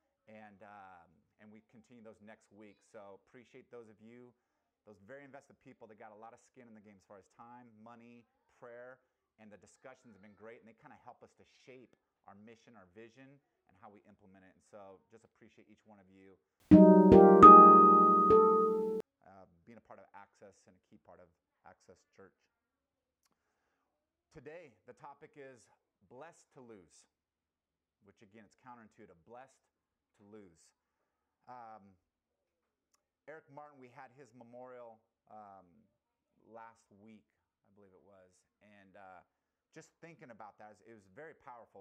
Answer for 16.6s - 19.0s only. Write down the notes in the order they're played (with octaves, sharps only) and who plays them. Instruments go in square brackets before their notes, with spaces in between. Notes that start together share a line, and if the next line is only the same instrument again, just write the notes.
[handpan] F#3 G3 D#4
F4 G4 A#4
[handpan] A3 D#4 G#4 [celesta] D#6
[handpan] A4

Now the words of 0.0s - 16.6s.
And, um, and we continue those next week. So appreciate those of you, those very invested people that got a lot of skin in the game as far as time, money, prayer, and the discussions have been great. And they kind of help us to shape our mission, our vision, and how we implement it. And so just appreciate each one of you